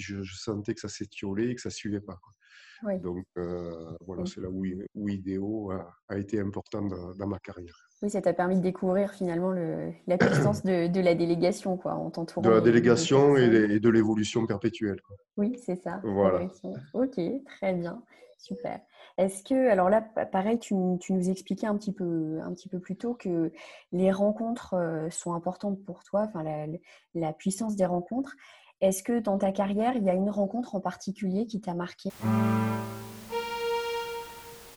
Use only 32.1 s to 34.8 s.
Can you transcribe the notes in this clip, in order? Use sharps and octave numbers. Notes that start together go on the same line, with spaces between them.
A2 G3
A#4